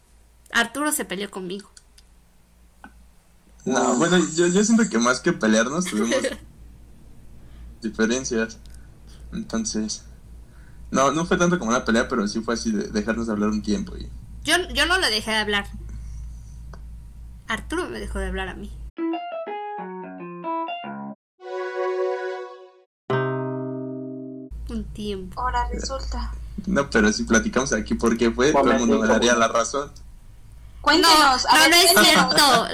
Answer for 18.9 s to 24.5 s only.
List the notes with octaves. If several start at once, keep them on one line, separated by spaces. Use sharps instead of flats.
E4
F5
E5
G#4
F#3
F#2
F3
E4
F5
C#2
F#4 B4 C#5
C3 D#4